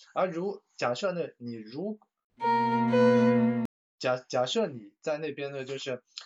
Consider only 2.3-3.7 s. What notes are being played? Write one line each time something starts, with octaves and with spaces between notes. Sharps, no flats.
B2 A#3 A#4
B4